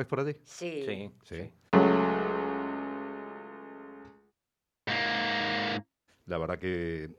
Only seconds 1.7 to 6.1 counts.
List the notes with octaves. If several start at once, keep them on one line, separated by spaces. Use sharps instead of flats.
C#2 F#3 A3
G#2 A#3